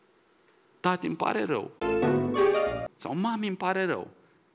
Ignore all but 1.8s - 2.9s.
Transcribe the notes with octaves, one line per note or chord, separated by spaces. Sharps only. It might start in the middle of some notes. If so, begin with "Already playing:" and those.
A1 F4 A4 E7
G#2 D3 A3 B3 E4 F#4
G4 G#4 D5 C#6
D5 D#5 F5
A#1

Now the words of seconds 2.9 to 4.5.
Sau mami, îmi pare rău.